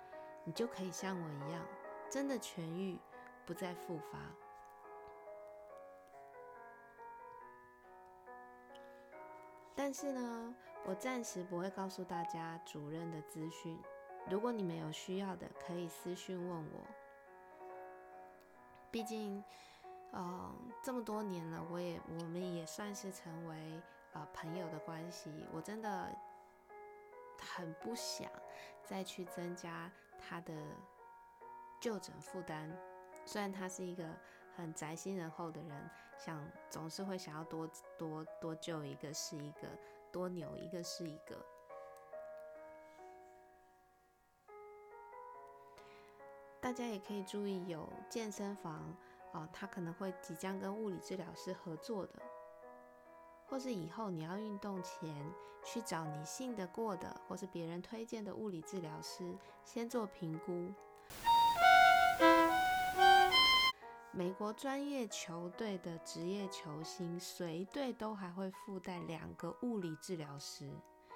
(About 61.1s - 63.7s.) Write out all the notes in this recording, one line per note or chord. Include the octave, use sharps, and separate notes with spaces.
A#5
F5 F#5
E4 C5
F#5
F#4 G5
C6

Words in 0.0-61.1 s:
你就可以像我一样，真的痊愈，不再复发。但是呢，我暂时不会告诉大家主任的资讯。如果你们有需要的，可以私讯问我。毕竟，呃，这么多年了，我也我们也算是成为呃朋友的关系。我真的很不想再去增加他的就诊负担。虽然他是一个很宅心仁厚的人，想总是会想要多多多救一个是一个，多扭一个是一个。大家也可以注意，有健身房哦，他可能会即将跟物理治疗师合作的，或是以后你要运动前去找你信得过的，或是别人推荐的物理治疗师先做评估。